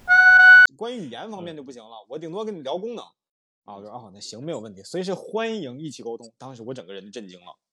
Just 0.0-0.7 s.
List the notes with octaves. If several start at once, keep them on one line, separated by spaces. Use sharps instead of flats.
F#5
F#5